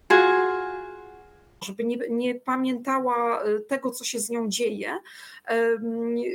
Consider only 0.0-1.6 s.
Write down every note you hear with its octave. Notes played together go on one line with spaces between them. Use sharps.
F4 F#4 G#4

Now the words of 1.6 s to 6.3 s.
żeby nie, nie pamiętała tego, co się z nią dzieje